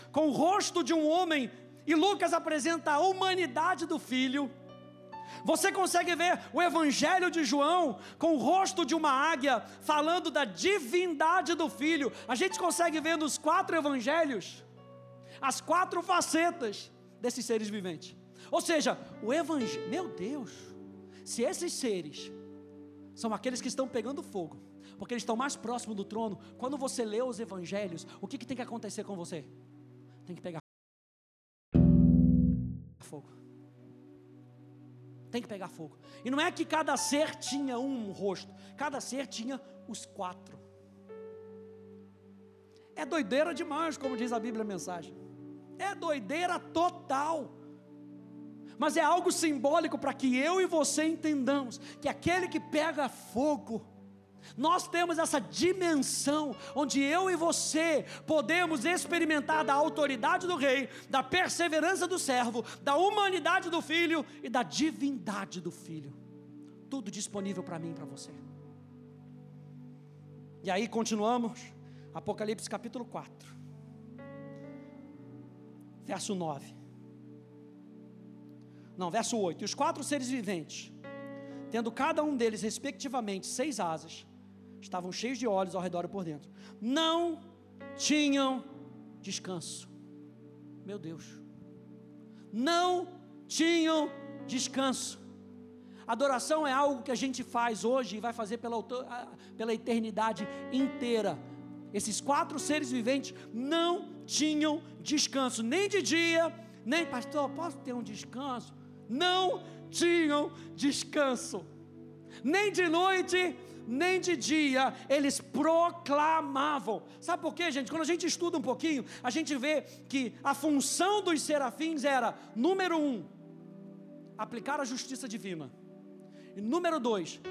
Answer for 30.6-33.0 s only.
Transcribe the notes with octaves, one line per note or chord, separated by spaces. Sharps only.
B1 E2